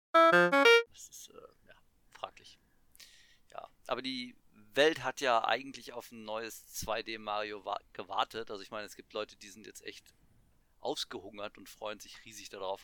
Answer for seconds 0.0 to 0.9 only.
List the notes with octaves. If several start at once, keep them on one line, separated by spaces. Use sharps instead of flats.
E4
F3
C#4
A#4